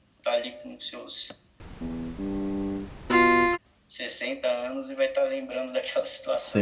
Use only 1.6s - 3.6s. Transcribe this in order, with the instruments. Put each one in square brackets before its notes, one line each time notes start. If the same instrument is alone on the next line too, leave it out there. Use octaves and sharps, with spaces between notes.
[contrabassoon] E2
G2
[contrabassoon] B2 [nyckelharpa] F4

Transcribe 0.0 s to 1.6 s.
tá ali com seus